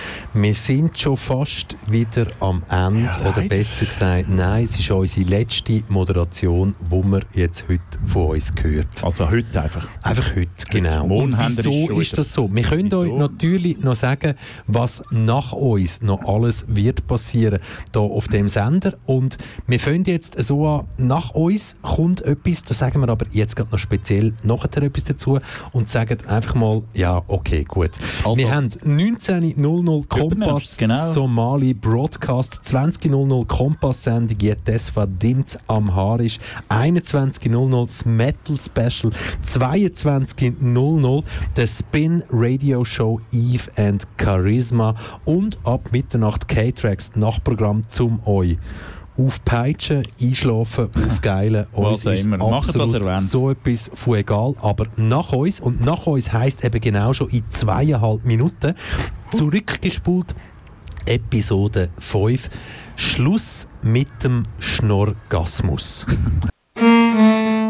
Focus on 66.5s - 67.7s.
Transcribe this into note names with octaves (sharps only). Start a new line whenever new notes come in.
A#3
A3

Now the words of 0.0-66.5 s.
Wir sind schon fast wieder am Ende, oder besser gesagt, nein, es ist unsere letzte Moderation, die man jetzt heute von uns gehört. Also heute einfach. Einfach heute, genau. Und wieso ist das so? Wir können euch natürlich noch sagen, was nach uns noch alles wird passieren hier auf dem Sender. Und wir fangen jetzt so an, nach uns kommt etwas, da sagen wir aber jetzt gerade noch speziell nachher etwas dazu und sagen einfach mal, ja, okay, gut. wir haben 19.00 Kompass genau. Somali Broadcast, 20.00 Kompass-Sendung Jetesfa Dimz Amharisch, 21.00 das Metal Special, 22.00 der Spin Radio Show Eve and Charisma und ab Mitternacht K-Tracks Nachtprogramm zum euch aufpeitschen, einschlafen, aufgeilen. Was auch immer. Macht, was ihr wollt. so etwas von egal. Aber nach uns, und nach uns heisst eben genau schon in zweieinhalb Minuten, zurückgespult, Episode 5. Schluss mit dem Schnorgasmus.